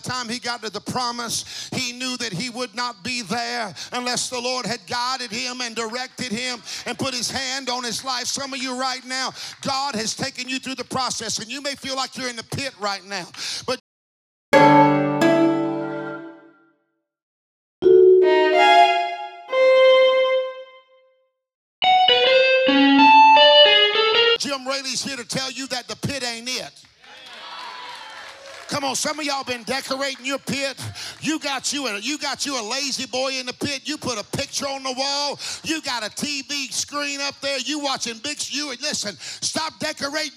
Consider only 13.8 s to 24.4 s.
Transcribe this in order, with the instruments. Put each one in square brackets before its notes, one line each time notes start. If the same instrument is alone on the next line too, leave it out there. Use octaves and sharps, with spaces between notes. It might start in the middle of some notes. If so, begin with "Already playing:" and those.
[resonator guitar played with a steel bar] D3 G3 D4 [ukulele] C#5
[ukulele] E4
[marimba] F4 F#4 A4
[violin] D#4
F5 G#5
[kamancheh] C5
[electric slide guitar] F#5
B4
C5
C#4
A5
D5
G#4
A4
A#4